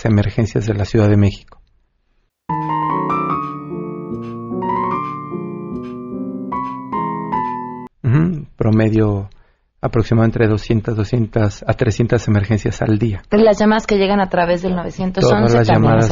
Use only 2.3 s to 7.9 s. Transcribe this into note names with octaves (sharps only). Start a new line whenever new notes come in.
D#3 A5 B5
A#5 C6
C6
F#3 A3 C#4 B5 C#6
D6 E6
D3 C#6 D#6
F3 A3
A#2
F#3 B3
A#5
B5
C6
C#6
D3 C6 D6
F3 G#3
B2
G3 C4
C3 B5 C#6
E3 G#3 A#5 C6
B2 A5 B5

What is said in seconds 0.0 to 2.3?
emergencias de la Ciudad de México.